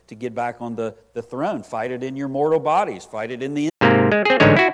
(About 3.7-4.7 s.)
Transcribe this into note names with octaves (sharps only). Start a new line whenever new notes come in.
G#2 C3 A#3
G#3
C4 G#4
A1 G#2 D3 G#3 C#5
E4 F#4